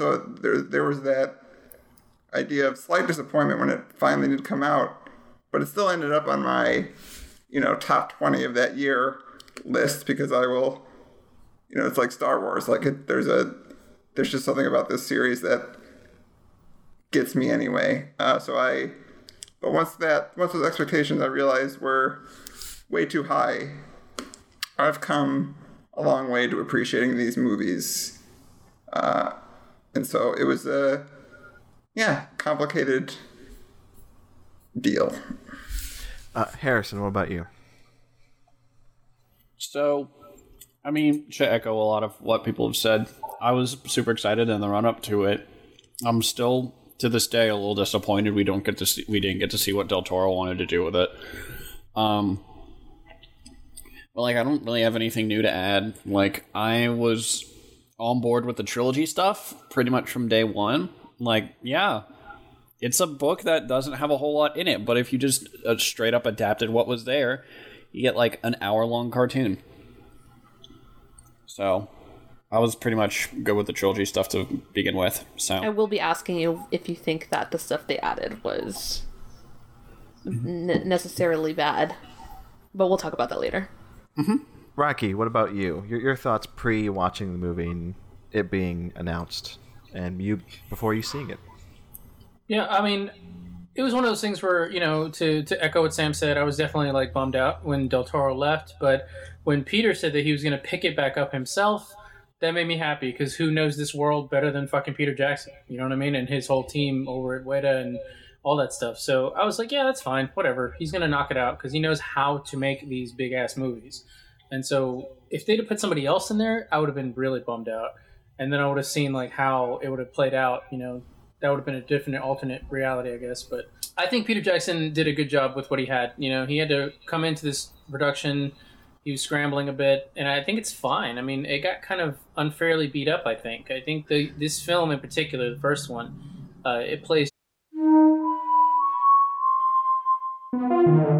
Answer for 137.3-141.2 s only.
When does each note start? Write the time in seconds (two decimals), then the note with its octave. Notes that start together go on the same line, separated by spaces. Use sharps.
137.73 D#4
138.22 B5
138.78 C#6
139.36 C6
140.53 B3
140.70 F4
140.86 D#3
141.04 D3